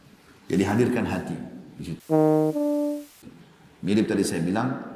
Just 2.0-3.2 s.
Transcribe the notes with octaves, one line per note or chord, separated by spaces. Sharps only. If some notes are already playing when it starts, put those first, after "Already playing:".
D#3
D4